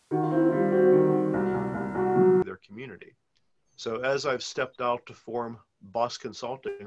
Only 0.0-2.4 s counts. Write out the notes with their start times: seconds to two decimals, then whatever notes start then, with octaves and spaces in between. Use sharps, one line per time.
0.11 D#3 F#4
0.23 F4
0.31 C4 E4
0.49 G3 F4
0.71 C4 F#4
0.92 D#3
1.13 D#3
1.34 C2
1.54 C2
1.74 C2
1.95 C2 F#4
2.16 F#3